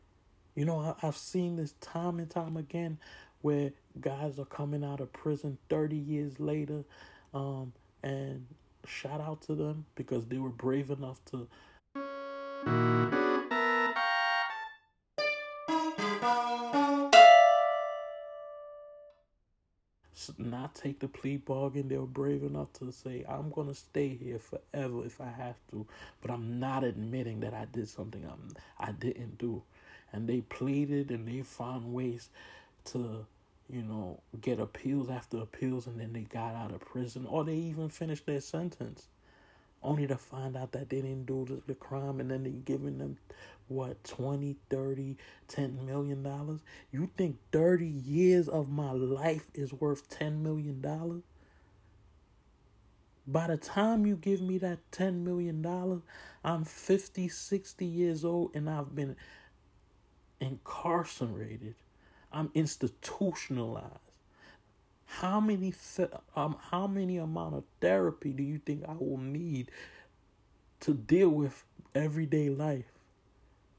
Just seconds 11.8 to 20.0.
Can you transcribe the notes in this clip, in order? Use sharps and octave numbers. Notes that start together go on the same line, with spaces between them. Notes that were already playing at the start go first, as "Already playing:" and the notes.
C#4
A#2 D#3 E4 F#4
B3 C#4 D4 F#4 G#4
B3 A#4 E5 A5 A#5
F5 G5 A#5 C#6
A5
D5
D#4
G3
A#3
C#4
D5 E5 F5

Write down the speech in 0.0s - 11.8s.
You know, I, have seen this time and time again where guys are coming out of prison 30 years later. Um, and shout out to them because they were brave enough to